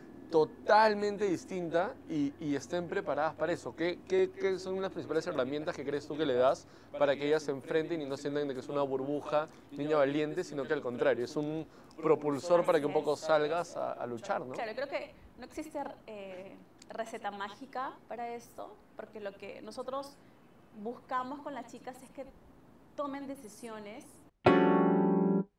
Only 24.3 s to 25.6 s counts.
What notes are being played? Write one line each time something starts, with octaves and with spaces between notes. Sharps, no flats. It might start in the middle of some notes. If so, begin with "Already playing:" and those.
F3 G3 A3 C#4 D4 F#4